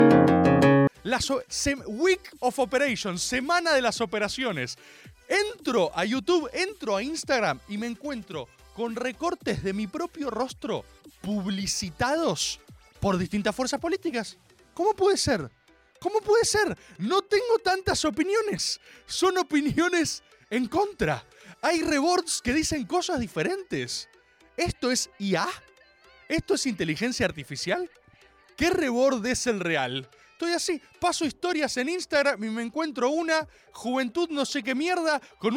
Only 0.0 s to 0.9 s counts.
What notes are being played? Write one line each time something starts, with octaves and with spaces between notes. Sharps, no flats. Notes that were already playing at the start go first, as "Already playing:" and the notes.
Already playing: C#3 A#3 D#4
F2
F2
C#3
C#3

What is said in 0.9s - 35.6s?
la Week of Operations, semana de las operaciones. Entro a YouTube, entro a Instagram y me encuentro con recortes de mi propio rostro publicitados por distintas fuerzas políticas. ¿Cómo puede ser? ¿Cómo puede ser? No tengo tantas opiniones. Son opiniones en contra. Hay rebords que dicen cosas diferentes. ¿Esto es IA? ¿Esto es inteligencia artificial? ¿Qué rebord es el real? Estoy así, paso historias en Instagram y me encuentro una juventud no sé qué mierda con